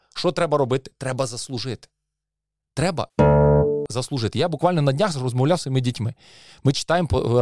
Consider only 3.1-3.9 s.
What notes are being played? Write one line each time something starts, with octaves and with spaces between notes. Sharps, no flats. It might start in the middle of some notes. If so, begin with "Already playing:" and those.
D2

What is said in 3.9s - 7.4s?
заслужити. Я буквально на днях розмовляв з своїми дітьми. Ми читаємо